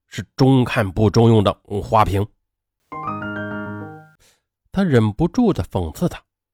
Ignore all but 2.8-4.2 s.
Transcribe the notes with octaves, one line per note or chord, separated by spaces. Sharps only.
D#3 C6
D6
G#2 D#6
G#2 F6
G#2 G6
G#2 F6
G#2
D#3